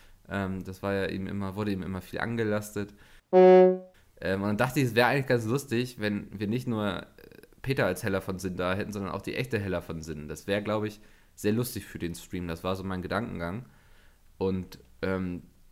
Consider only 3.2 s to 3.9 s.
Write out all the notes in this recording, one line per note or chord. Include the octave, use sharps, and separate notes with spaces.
F#3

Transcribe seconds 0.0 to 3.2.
Ähm, das war ja ihm immer, wurde ihm immer viel angelastet.